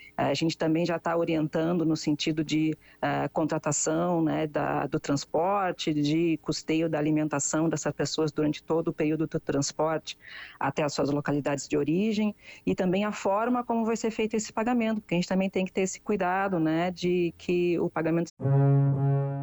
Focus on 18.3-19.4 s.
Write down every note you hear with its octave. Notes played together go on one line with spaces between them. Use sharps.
C#3
C#3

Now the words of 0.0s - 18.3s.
A gente também já está orientando no sentido de uh, contratação né, da, do transporte, de custeio da alimentação dessas pessoas durante todo o período do transporte até as suas localidades de origem e também a forma como vai ser feito esse pagamento, porque a gente também tem que ter esse cuidado né, de que o pagamento